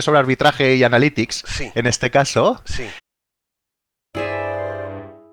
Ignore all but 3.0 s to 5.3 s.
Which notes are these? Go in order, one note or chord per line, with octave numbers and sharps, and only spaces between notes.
G2 E4 G#4 C5 D5 E5